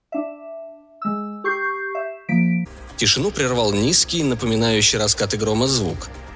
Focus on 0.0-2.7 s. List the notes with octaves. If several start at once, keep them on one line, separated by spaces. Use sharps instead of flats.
D4 E5
G#3 E6
G4 C#6 G6 C7
E5
F3 A#3 B6 D7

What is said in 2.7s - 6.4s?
Тишину прервал низкий, напоминающий раскаты грома звук.